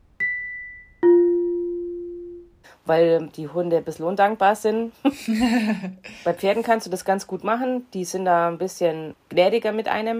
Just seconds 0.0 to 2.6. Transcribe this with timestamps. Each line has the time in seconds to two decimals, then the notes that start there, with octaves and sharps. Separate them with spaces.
0.20 B6
1.03 F4